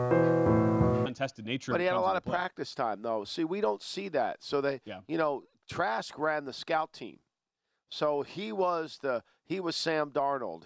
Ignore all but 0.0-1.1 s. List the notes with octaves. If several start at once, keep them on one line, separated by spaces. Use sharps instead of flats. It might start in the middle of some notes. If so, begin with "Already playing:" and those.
Already playing: B2
E3 C5
A2
B2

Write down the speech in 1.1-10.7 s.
untested nature. But he had a lot of play. practice time, though. See, we don't see that. So they, yeah. you know, Trask ran the scout team, so he was the he was Sam Darnold.